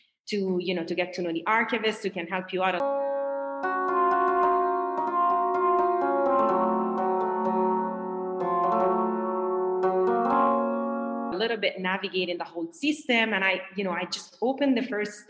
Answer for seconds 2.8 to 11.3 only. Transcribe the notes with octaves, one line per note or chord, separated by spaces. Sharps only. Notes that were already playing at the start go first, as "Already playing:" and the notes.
Already playing: C#4 D#4
F#4
F4
F#4
F4
D#4
D#4
F4
F#4
F4
D#4
C#4
C4
A3
F#3
F#3
A3
F#3
F3
F#3
A3
F#3
F#3
A#3
C4
C#4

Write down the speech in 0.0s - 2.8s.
to you know to get to know the archivist who can help you out a